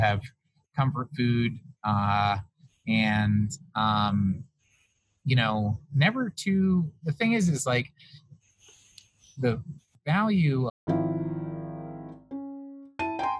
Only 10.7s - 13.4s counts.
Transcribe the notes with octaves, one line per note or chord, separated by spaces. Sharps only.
G#1 D#3 F3 E4 F5
C#4
E4 A5 D#7
G5 G#5 A#5 C6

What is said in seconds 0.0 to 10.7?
have comfort food, uh, and um, you know, never too. The thing is, is like the value